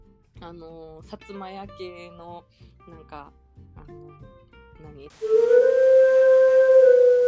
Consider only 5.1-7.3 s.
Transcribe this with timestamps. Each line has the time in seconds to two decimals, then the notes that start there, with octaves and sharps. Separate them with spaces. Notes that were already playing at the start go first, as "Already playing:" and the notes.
5.22 A4
5.34 A#4
5.47 B4
5.60 C5
6.72 C5
6.80 B4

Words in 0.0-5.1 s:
あのー薩摩焼のなんかあの何？